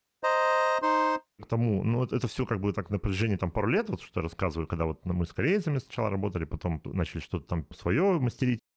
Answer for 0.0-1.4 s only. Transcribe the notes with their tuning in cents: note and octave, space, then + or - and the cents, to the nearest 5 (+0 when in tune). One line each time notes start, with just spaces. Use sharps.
C5 +0 D#5 +0 A#5 +0
D#4 +0 C5 +0 C6 +0